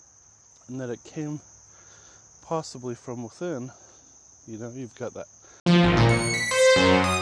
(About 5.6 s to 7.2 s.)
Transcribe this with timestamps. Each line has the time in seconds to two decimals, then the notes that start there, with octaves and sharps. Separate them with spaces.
5.66 F3
5.83 G#1
5.97 A#2
6.09 C#7
6.34 B6
6.51 C5
6.76 F#2
7.04 D#6